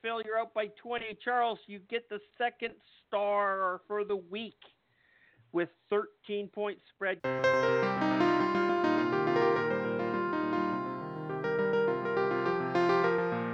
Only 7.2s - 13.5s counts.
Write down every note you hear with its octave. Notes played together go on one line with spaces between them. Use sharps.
C3 C5
C3 C5
C3
A#4
C3
G3 G4
C3 D#4
C3
F4
G3
G3 F4
G3 F4
G3 F4
A#2 D#4
C3 F4
D#3 G4
C3 F4
A#4
D#3 G4
A#2 A#4
G3 C5
A#2 A#4
G3 F4
G3 F4
G3 D#4
A#2
G3 F4
C3
C3
D#3
D#3
C3 G4
G3 A#4
G3 A#4
G3 A#4
C3 F4
G3 A#4
C3 G4
C3 F4
F3 G4
C3
F3 F4
F3 G4
F3 A#4
F3
A#2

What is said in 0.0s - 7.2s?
Phil, you're out by 20. Charles, you get the second star for the week with 13 point spread.